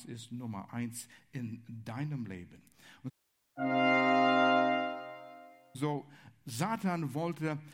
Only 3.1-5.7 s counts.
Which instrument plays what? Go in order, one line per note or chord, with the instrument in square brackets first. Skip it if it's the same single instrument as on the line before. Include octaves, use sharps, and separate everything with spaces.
[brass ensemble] C3 C4 D#4 D#5 F5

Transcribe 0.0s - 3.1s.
ist Nummer eins in deinem Leben? Und